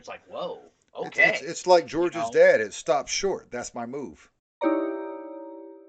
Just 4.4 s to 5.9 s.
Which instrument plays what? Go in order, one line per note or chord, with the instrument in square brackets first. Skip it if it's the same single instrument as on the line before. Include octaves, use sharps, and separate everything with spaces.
[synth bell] D#4 E4 G4 C#5 D5 A#5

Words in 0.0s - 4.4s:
It's like, whoa, okay, It's, it's like George's know? dad. It stopped short. That's my move.